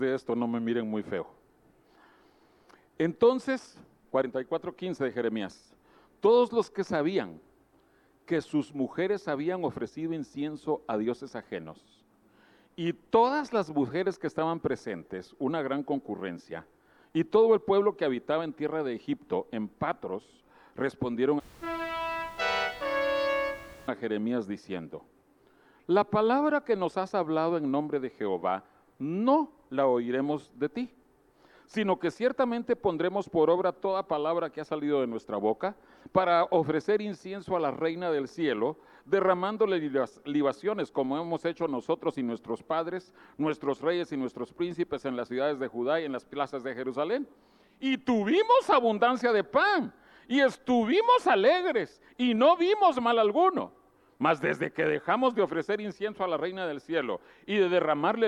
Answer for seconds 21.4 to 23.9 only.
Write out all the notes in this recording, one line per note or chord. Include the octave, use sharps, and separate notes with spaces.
E4
G3 A#4 B4 E5 F#5
D4 E4 C#5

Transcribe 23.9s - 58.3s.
a Jeremías diciendo, la palabra que nos has hablado en nombre de Jehová, no la oiremos de ti, sino que ciertamente pondremos por obra toda palabra que ha salido de nuestra boca para ofrecer incienso a la reina del cielo, derramándole libaciones como hemos hecho nosotros y nuestros padres, nuestros reyes y nuestros príncipes en las ciudades de Judá y en las plazas de Jerusalén. Y tuvimos abundancia de pan y estuvimos alegres y no vimos mal alguno. Mas desde que dejamos de ofrecer incienso a la reina del cielo y de derramarle